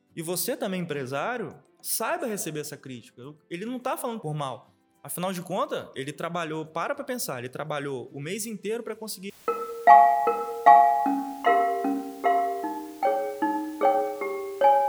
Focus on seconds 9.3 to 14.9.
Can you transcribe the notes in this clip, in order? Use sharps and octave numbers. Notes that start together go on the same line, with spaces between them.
A#4
F5 G#5 C#6
A#4
F5 G#5 C#6
C#4
G4 A#4 F5 C6
C#4
G4 A#4 F5 C6
D#4
G#4 C#5 G5
D#4
G#4 C#5 G5
G4
C#5 G#5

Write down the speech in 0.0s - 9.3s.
E você também, empresário, saiba receber essa crítica. Ele não tá falando por mal. Afinal de contas, ele trabalhou, para pra pensar, ele trabalhou o mês inteiro para conseguir